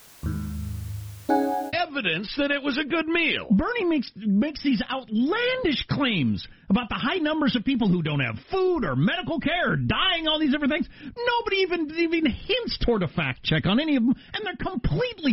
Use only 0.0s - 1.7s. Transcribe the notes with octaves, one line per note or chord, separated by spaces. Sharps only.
D#2 G#2
C#4 D#4 G#4 F#5 G#5